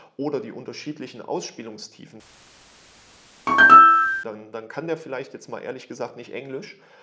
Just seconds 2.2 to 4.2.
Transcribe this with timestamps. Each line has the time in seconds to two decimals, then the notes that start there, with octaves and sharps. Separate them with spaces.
3.47 C#6
3.58 G6
3.70 E6